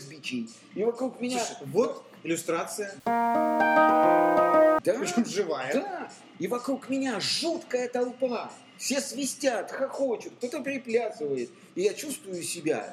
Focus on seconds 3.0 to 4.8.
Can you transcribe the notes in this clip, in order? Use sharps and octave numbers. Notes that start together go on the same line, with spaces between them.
A#3
D#4
G5
D#4
B4
F3
D#4
D#4